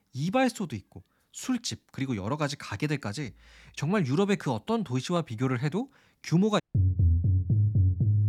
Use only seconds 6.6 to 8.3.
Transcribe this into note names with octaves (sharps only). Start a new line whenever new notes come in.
F#2
E2
F#2
G#2
F#2
G#2